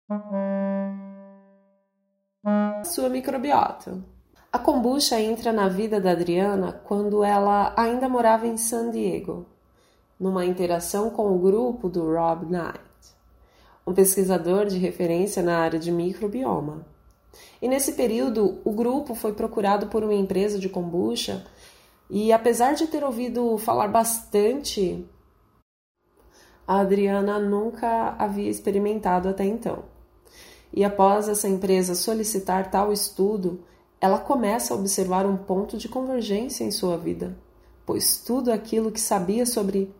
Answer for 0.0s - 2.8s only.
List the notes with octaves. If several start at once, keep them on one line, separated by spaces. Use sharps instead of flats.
G#3
G3
G#3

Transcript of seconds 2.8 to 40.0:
sua microbiota. A kombucha entra na vida da Adriana quando ela ainda morava em San Diego, numa interação com o grupo do Rob Knight, um pesquisador de referência na área de microbioma. E nesse período, o grupo foi procurado por uma empresa de kombucha e, apesar de ter ouvido falar bastante, a Adriana nunca havia experimentado até então. E após essa empresa solicitar tal estudo, ela começa a observar um ponto de convergência em sua vida, pois tudo aquilo que sabia sobre